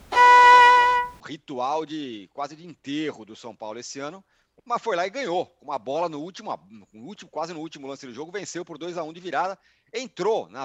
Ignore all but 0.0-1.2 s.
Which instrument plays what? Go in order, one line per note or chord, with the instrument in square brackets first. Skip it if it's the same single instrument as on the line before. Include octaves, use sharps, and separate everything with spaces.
[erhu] B4